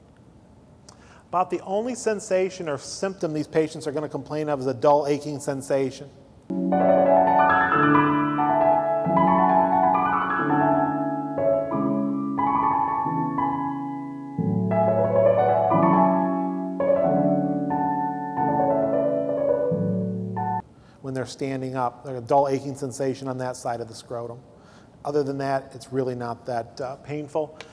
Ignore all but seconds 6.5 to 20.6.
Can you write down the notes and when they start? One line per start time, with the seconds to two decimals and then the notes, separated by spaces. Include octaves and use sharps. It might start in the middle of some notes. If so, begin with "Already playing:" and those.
Already playing: F#3 C#4 E4
6.72 D5 F#5
6.80 C#5 E5
6.88 D5 F#5
6.97 C#5
7.05 E5 G#5
7.16 F#5 A5
7.27 F#5 A5
7.39 D6 F#6
7.49 E6 G#6
7.61 F#6 A6
7.72 D3 A3 E4 E6 G#6
7.83 D6 F#6
7.94 B5 D6
8.38 F#5 A5
8.49 E5 G#5
8.61 E5 G#5
9.05 F#3 C#4 E4 E5 G#5
9.16 G#5 B5
9.27 A5 C#6
9.38 F#5 A5
9.49 E5 G#5
9.60 F#5 A5
9.72 F#5 A5
9.83 G#5 B5
9.94 B5 D6
10.05 D6 F#6
10.13 C#6 E6
10.22 D6 F#6
10.30 E6 G#6
10.39 D3 A3 C#4 E4
10.50 F#5 A5
10.60 E5 G#5
10.71 E5 G#5
11.38 C#5 E5
11.71 C#3 G#3 C#4 E4 B5 D6
12.38 G#5 B5
12.47 A5 C#6
12.55 B5 D6
12.63 A5 C#6
12.71 G#5 B5
12.88 A5 C#6
13.05 C#3 E3 B3
13.38 G#5 B5
14.38 A2 F#3 A3
14.71 E5 G#5
14.88 C#5 E5
14.98 B4
15.04 C#5
15.16 C#5
15.26 B4 D5
15.37 D5 F#5
15.49 E5 G#5
15.70 F#3 C#4 E4 B5 D6
15.83 A5 C#6
15.93 E5 G#5
16.80 C#5
16.87 D5
16.96 E5
17.03 D3 F#3 A3 C#4 D5 F#5
17.70 F#5 A5
18.37 C#3 E3 A3 F#5 A5
18.48 D5 F#5
18.60 C#5
18.70 C#5 E5
18.81 C#5 E5
18.93 B4 D5
19.29 D5
19.37 C#5
19.48 B4 D5
19.71 A2 F#3 A3
20.36 F#5 A5